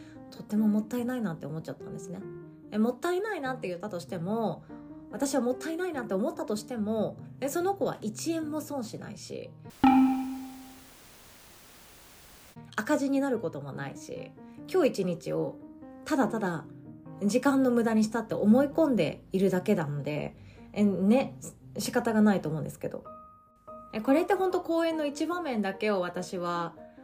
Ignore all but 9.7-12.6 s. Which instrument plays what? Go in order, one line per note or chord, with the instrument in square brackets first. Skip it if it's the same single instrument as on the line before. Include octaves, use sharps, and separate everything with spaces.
[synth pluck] C4 G5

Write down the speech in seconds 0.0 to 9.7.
とってももったいないなって思っちゃったんですね。えもったいないなって言ったとしても 私はもったいないなって思ったとしてもえその子は1円も損しないし